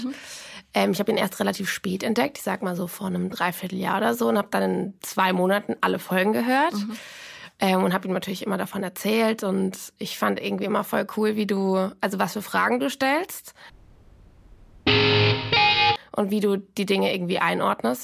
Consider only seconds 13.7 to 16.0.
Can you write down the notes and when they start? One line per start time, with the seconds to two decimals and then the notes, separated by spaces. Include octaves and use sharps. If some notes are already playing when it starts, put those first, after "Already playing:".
14.88 C4 G#4
15.53 A#4 G#5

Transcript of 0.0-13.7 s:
Mhm. Ähm, ich habe ihn erst relativ spät entdeckt, ich sag mal so vor einem Dreivierteljahr oder so, und habe dann in zwei Monaten alle Folgen gehört. Mhm. Ähm, und habe ihm natürlich immer davon erzählt und ich fand irgendwie immer voll cool, wie du, also was für Fragen du stellst